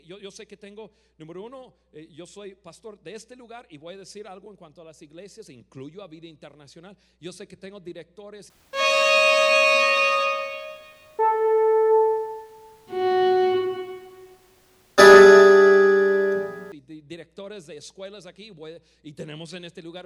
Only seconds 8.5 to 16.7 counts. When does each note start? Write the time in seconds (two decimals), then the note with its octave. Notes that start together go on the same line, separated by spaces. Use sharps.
8.75 C#5 D#5
11.19 A4
12.93 F#4
14.98 G3 D4 G#4 D5 E5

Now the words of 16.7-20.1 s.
y directores de escuelas aquí y tenemos en este lugar